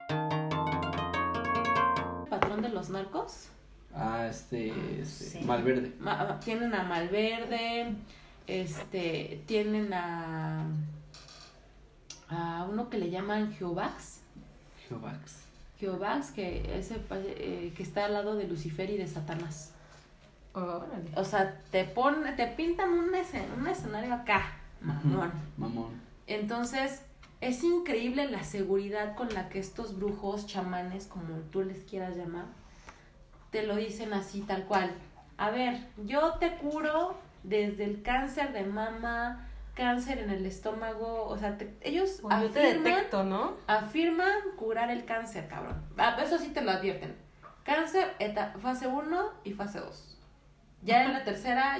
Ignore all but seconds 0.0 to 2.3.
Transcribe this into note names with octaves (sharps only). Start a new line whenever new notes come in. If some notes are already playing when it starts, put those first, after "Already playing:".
Already playing: F5
D#3 A5
D#3 A#5
F2 A5
F#5
F2
F5
F2 D#5
D#4 C#5
A#3
C#5
A#3
C#5
A#3 C5
F2